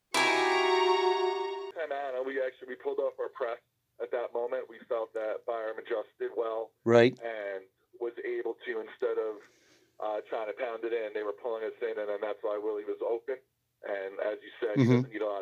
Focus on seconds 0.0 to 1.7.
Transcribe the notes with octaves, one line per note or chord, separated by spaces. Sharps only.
D#4 E4 F#4 G4 G#5 A#5 C#6